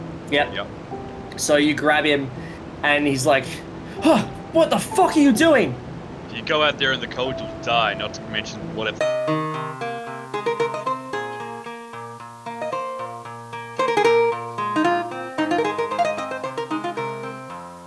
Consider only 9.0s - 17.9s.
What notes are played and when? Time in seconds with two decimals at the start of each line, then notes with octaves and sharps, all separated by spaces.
9.01 C3 D#5
9.27 D#3
9.54 C3
9.81 A#3
10.07 C3
10.33 G#3 G#4
10.46 A#4
10.59 C3 A#4
10.74 D#5
10.86 C4 C5
11.13 A#2 G#4
11.40 A#3
11.66 A#3
11.93 A#2
12.20 A#2
12.46 A#3
12.61 D#5
12.72 A#3 C5
12.99 A#2
13.25 A#2
13.53 A#3
13.78 A#3 C5
13.88 A#4
13.97 G#4
14.04 A#2 A#4
14.32 A#2
14.58 G#3
14.76 D#4
14.84 A#2 F4
15.11 C4
15.38 G#2 D#4
15.51 F4
15.58 A#4
15.64 G#3 G#4
15.78 A#4
15.91 G#2 C5
15.99 F5
16.05 D#5
16.17 C4 D#5
16.31 C5
16.44 C3 C5
16.57 A#4
16.70 G#3 D#4
16.84 F4
16.97 C3 A#4
17.23 C4
17.50 F2